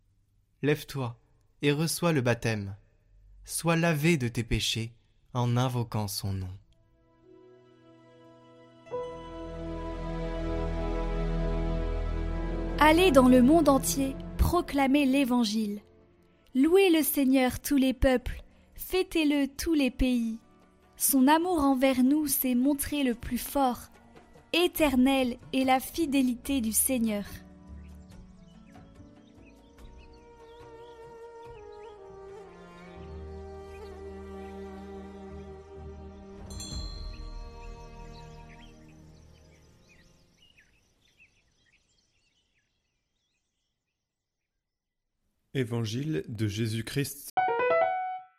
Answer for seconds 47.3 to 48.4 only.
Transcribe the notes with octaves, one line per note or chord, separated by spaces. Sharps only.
F#5
A#4
B4
E5
F#5